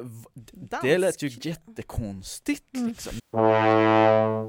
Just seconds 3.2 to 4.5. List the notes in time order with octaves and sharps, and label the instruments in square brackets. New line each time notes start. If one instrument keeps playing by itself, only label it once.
[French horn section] A2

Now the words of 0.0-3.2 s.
v- d- Det lät ju Dansk. jättekonstigt Mm. liksom,